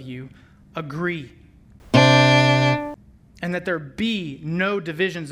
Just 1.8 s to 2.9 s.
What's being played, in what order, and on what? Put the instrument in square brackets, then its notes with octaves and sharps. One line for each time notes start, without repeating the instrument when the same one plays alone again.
[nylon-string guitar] C3 [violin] D4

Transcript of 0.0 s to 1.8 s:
you agree